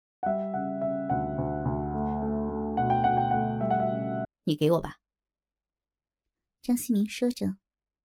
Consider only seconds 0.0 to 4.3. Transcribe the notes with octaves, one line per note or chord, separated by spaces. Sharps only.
F#5
G3 E5
C#3 F#5
C#3 E5
D2 F#5
D2
D2
A3
A3
A3
B2 F#5
G5
B2 F#5
G5
A3 F#5
G3 E5
F#5
E5
C#3